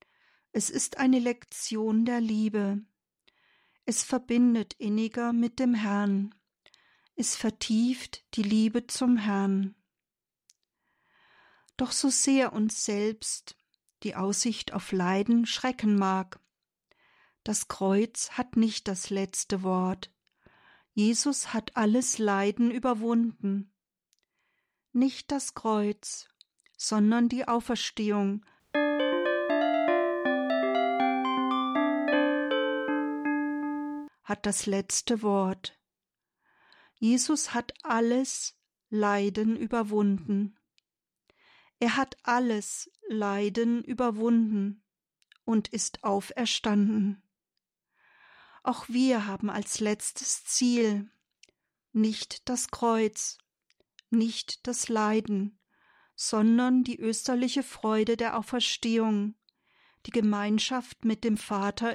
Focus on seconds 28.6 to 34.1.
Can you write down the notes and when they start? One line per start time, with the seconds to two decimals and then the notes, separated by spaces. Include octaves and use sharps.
28.75 D4 D5
29.00 C5
29.12 F4
29.25 D5
29.49 D4 E5
29.61 F5
29.74 E5
29.88 F4 D5
30.25 C4 D5
30.50 E5
30.63 G4
30.75 F5
31.00 C4 G5
31.25 C6
31.37 C4
31.51 D6
31.75 D4 E5
32.08 D5
32.12 D4 C5
32.51 A4 C5
32.88 D4
33.25 D4
33.63 D4